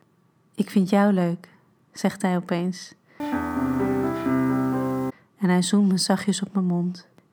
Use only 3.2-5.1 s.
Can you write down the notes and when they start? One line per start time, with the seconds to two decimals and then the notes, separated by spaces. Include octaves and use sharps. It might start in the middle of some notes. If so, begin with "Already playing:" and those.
Already playing: D4
3.32 E2
3.56 C3
3.79 G3
4.03 E4
4.26 C3
4.49 G3
4.72 C4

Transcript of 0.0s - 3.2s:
Ik vind jou leuk, zegt hij opeens,